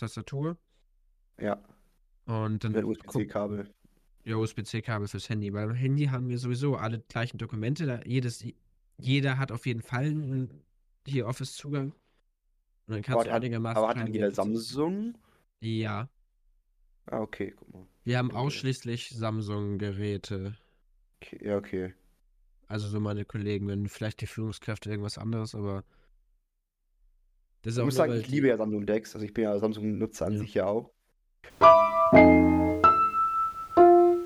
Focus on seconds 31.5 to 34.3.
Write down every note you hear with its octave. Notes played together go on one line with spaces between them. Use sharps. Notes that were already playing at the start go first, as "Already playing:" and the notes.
E5 B5 D6
F2 D#4 D#5 G#5 C7
E6
F4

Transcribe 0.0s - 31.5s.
Tastatur. ja, Und dann mit USB-C-Kabel. ja, USB-C-Kabel fürs Handy. Beim Handy haben wir sowieso alle gleichen Dokumente. Da jedes, jeder hat auf jeden Fall einen, hier Office-Zugang. Und dann kannst Aber du hat, einigermaßen aber hat denn jeder. Samsung? Ja, Ah, okay, guck mal. wir haben Okay. ausschließlich Samsung-Geräte. Okay, ja, okay. Also so meine Kollegen, wenn vielleicht die Führungskräfte irgendwas anderes, aber das ist Ich muss sagen, ich liebe ja Samsung Dex. Also ich bin ja Samsung-Nutzer an Ja. sich ja auch. Ich